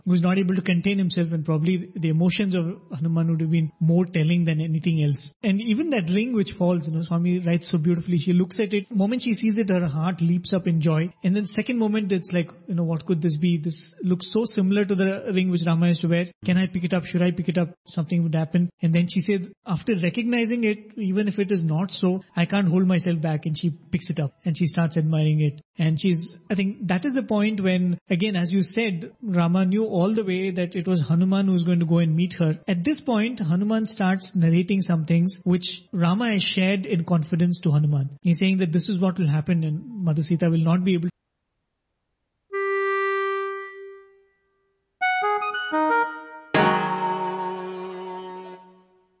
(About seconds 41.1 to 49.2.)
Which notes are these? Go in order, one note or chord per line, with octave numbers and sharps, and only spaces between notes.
G4
F#5
G#4
D#6
F#6
D#4
A#4
D#3 F#3 G#3 F#4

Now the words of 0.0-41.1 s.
who's not able to contain himself and probably the emotions of Hanuman would have been more telling than anything else. And even that ring which falls, you know, Swami writes so beautifully. She looks at it, The moment she sees it, her heart leaps up in joy. And then second moment it's like, you know, what could this be? This looks so similar to the ring which Rama used to wear. Can I pick it up? Should I pick it up? Something would happen. And then she said, after recognizing it, even if it is not so, I can't hold myself back. And she picks it up and she starts admiring it. And she's, I think that is the point when, again, as you said, Rama knew all the way that it was Hanuman who was going to go and meet her. At this point, Hanuman starts narrating some things which Rama has shared in confidence to Hanuman. He's saying that this is what will happen and Mother Sita will not be able